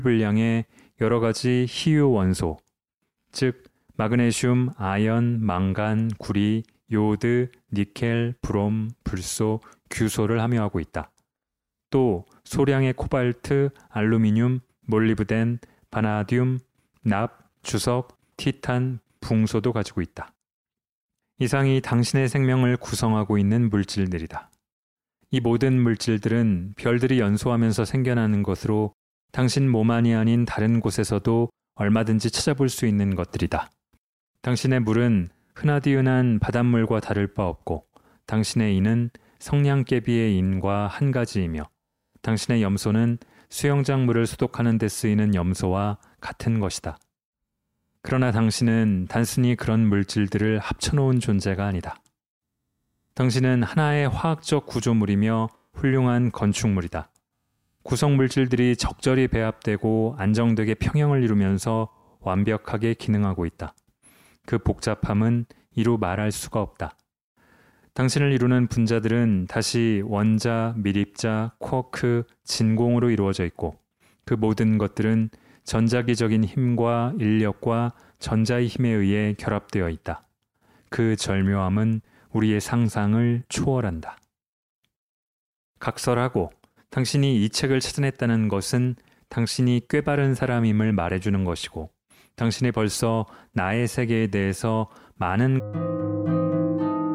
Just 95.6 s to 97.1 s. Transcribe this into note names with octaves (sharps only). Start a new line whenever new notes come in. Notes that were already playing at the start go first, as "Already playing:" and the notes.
Already playing: G#2
E3 C4 D#4
G#2
E3 C4 D#4
E3
G#3 D#4 A4